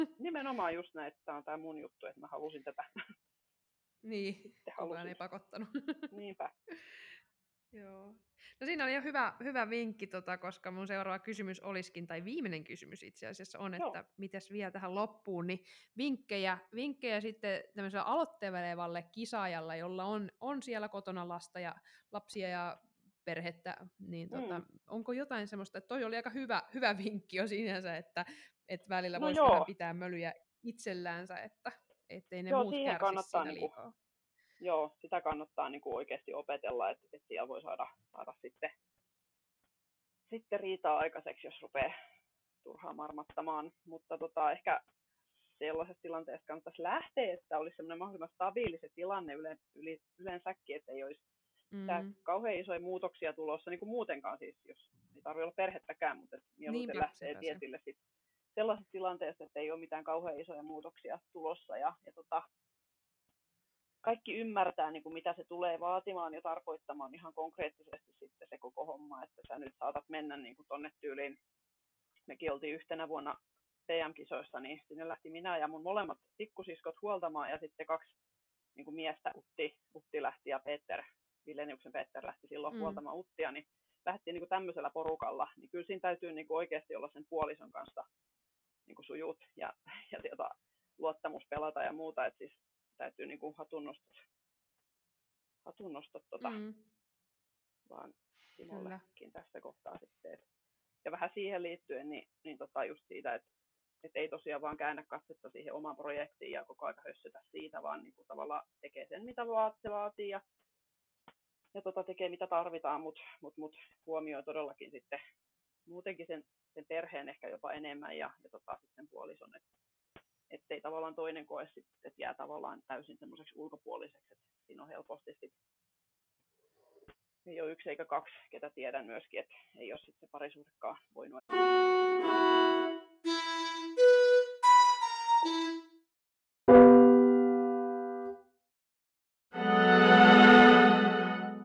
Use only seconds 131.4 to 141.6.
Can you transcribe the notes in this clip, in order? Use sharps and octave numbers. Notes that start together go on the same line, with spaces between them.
F#4
E4 F#4
E4
B4
B5
A#5
E4
B3 G4 B4 F5
F#3 G#3 B3 A4 D#5 F#5